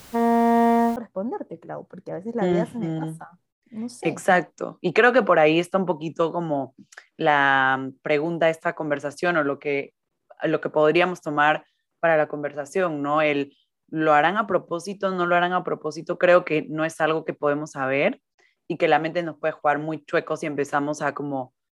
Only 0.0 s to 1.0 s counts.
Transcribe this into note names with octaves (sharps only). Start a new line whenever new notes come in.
A#3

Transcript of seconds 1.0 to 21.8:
responderte, Clau, porque a veces la vida se me pasa. No sé. Exacto. Y creo que por ahí está un poquito como la pregunta de esta conversación o lo que, lo que podríamos tomar para la conversación, ¿no? El lo harán a propósito, no lo harán a propósito, creo que no es algo que podemos saber y que la mente nos puede jugar muy chuecos si empezamos a como